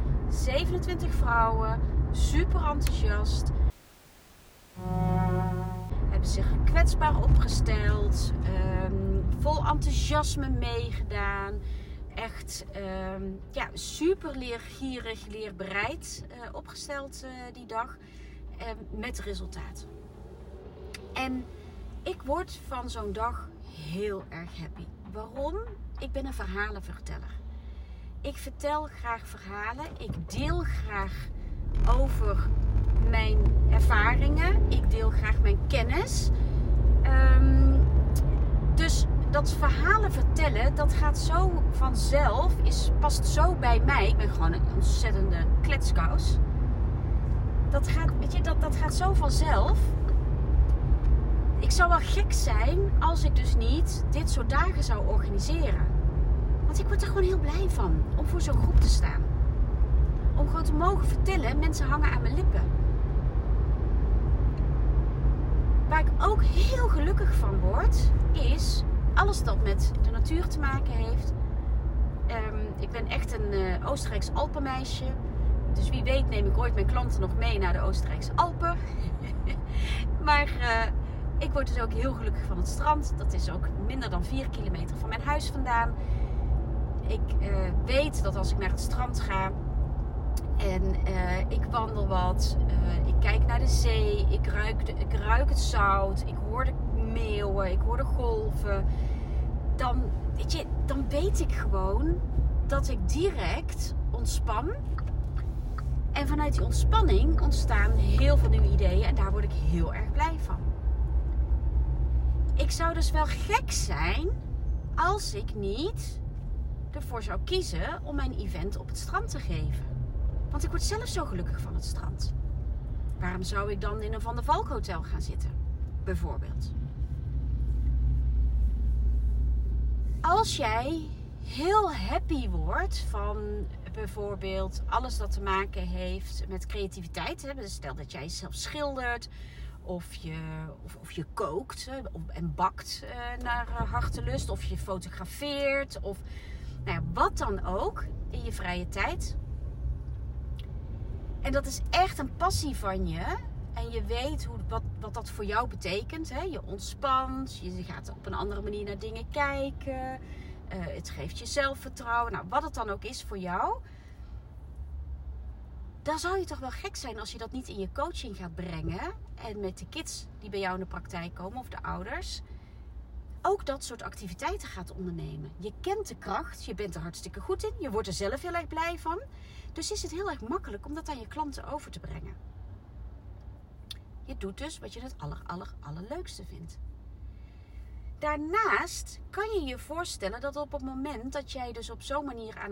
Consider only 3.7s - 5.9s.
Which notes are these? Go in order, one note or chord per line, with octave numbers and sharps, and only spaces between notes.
A1 F#3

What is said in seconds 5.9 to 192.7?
hebben zich kwetsbaar opgesteld, um, vol enthousiasme meegedaan. Echt um, ja, super leergierig, leerbereid uh, opgesteld uh, die dag. Uh, met resultaat. En ik word van zo'n dag heel erg happy. Waarom? Ik ben een verhalenverteller. Ik vertel graag verhalen. Ik deel graag over mijn ervaringen. Ik deel graag mijn kennis. Um, dus dat verhalen vertellen, dat gaat zo vanzelf, is, past zo bij mij. Ik ben gewoon een ontzettende kletskous. Dat gaat, weet je, dat, dat gaat zo vanzelf. Ik zou wel gek zijn als ik dus niet dit soort dagen zou organiseren. Want ik word er gewoon heel blij van om voor zo'n groep te staan. Om gewoon te mogen vertellen, mensen hangen aan mijn lippen. Waar ik ook heel gelukkig van word, is alles dat met de natuur te maken heeft. Um, ik ben echt een uh, Oostenrijks Alpenmeisje. Dus wie weet neem ik ooit mijn klanten nog mee naar de Oostenrijkse Alpen. maar uh, ik word dus ook heel gelukkig van het strand. Dat is ook minder dan 4 kilometer van mijn huis vandaan. Ik uh, weet dat als ik naar het strand ga, en ik wandel wat. Ik kijk naar de zee. Ik ruik, ik ruik het zout. Ik hoor de Ik hoor de golven. Dan weet, je, dan weet ik gewoon dat ik direct ontspan. En vanuit die ontspanning ontstaan heel veel nieuwe ideeën. En daar word ik heel erg blij van. Ik zou dus wel gek zijn als ik niet ervoor zou kiezen om mijn event op het strand te geven. Want ik word zelf zo gelukkig van het strand. Waarom zou ik dan in een Van der Valk hotel gaan zitten? Bijvoorbeeld. Als jij heel happy wordt van bijvoorbeeld alles dat te maken heeft met creativiteit. Hè? Dus stel dat jij zelf schildert of je, of, of je kookt en bakt eh, naar hartelust. Of je fotografeert. Of nou ja, wat dan ook in je vrije tijd. En dat is echt een passie van je. En je weet hoe, wat, wat dat voor jou betekent. Hè? Je ontspant. Je gaat op een andere manier naar dingen kijken. eh, het geeft je zelfvertrouwen. Nou, wat het dan ook is voor jou. Dan zou je toch wel gek zijn als je dat niet in je coaching gaat brengen. En met de kids die bij jou in de praktijk komen of de ouders. Ook dat soort activiteiten gaat ondernemen. Je kent de kracht, je bent er hartstikke goed in. Je wordt er zelf heel erg blij van. Dus is het heel erg makkelijk om dat aan je klanten over te brengen. Je doet dus wat je het aller, aller, allerleukste vindt. Daarnaast kan je je voorstellen dat op het moment dat jij dus op zo'n manier aan